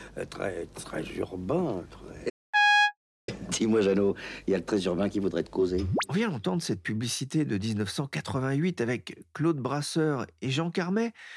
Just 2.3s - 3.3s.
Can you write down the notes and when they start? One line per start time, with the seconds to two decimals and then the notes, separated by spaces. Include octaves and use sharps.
2.54 G#5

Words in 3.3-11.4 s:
Dis-moi, Jeannot, il y a le très urbain qui voudrait te causer. On vient d'entendre cette publicité de 1988 avec Claude Brasseur et Jean Carmet.